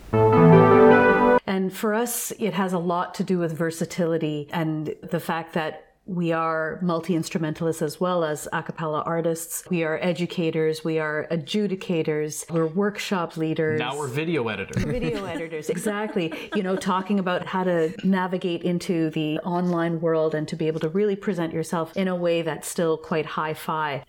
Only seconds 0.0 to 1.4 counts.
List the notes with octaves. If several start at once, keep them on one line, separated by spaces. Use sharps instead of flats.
A2 A4
E3 B3 A4
A2 G4
G3 B3 A4
D3 B4
G3 B3 B4